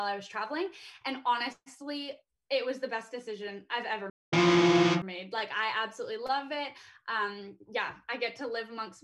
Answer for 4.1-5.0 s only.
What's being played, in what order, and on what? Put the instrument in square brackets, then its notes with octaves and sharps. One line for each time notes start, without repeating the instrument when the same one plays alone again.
[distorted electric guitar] E3 F3 [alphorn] F4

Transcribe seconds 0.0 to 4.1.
I was traveling. And honestly, it was the best decision I've ever